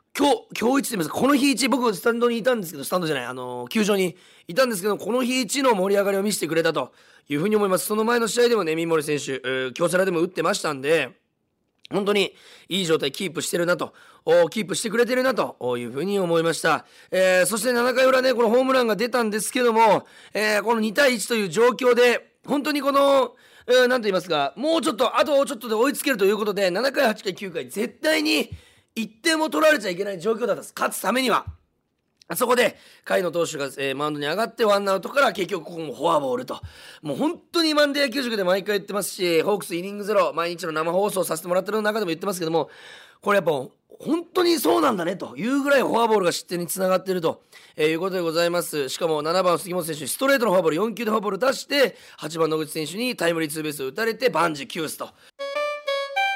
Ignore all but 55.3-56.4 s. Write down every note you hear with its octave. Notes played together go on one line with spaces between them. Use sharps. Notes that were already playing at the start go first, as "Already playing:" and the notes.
C#5
D5
C#5
G5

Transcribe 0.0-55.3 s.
今日、今日一でます。この日一、僕スタンドにいたんですけど、スタンドじゃない、あのー、球場にいたんですけど、この日一の盛り上がりを見せてくれたというふうに思います。その前の試合でもね、三森選手、えー、京セラでも打ってましたんで、本当にいい状態キープしてるなと、キープしてくれてるなというふうに思いました。えー、そして7回裏ね、このホームランが出たんですけども、えー、この2対1という状況で、本当にこの、えー、なんと言いますか、もうちょっと、あとちょっとで追いつけるということで、7回、8回、9回、絶対に 1点も取られちゃいけない状況だったんです。勝つためには。そこで、甲斐野投手が、えー、マウンドに上がってワンアウトから結局ここもフォアボールと。もう本当にマンデー野球塾で毎回言ってますし、ホークスイニングゼロ、毎日の生放送させてもらってる中でも言ってますけども、これやっぱ本当にそうなんだねというぐらいフォアボールが失点につながっていると、え、いうことでございます。しかも7番杉本選手にストレートのフォアボール、4球でフォアボール出して、8番野口選手にタイムリーツーベースを打たれて、万事休すと。